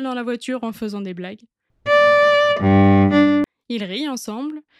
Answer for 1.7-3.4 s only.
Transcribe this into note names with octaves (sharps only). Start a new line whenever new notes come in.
D5
G2
D4